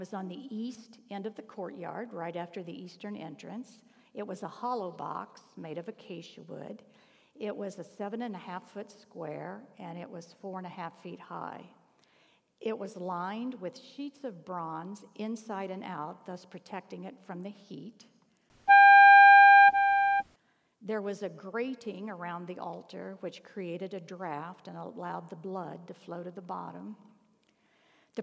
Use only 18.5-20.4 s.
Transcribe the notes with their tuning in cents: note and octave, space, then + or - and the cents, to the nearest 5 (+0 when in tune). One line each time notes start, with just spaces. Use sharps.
G5 +35
G5 +25